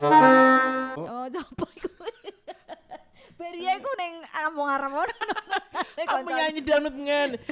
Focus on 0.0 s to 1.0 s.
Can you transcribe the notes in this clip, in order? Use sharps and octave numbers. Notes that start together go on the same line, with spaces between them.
D3
D#4
C4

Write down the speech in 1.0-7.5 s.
Oh, coba iku. Beria iku ning Ampung Aramon. Kamu nyanyi dangdut ngen